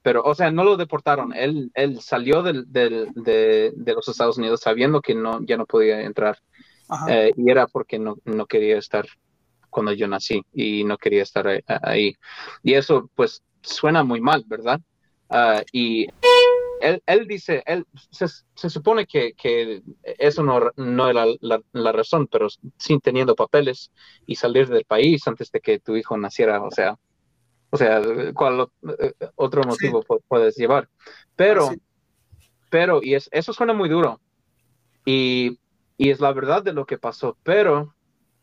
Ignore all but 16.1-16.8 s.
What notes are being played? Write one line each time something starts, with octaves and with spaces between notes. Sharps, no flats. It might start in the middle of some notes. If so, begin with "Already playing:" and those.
B4